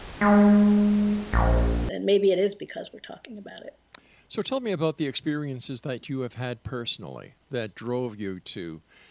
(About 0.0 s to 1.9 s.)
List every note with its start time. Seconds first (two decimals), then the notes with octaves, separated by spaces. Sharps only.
0.21 G#3
1.33 A#1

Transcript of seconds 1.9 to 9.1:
And maybe it is because we're talking about it. So, tell me about the experiences that you have had personally that drove you to